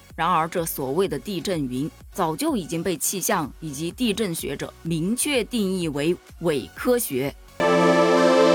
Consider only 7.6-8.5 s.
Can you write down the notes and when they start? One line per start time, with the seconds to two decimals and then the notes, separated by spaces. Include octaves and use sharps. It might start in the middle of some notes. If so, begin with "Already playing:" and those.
Already playing: F3 C4 E4 A4 D5
7.80 D5
8.17 C5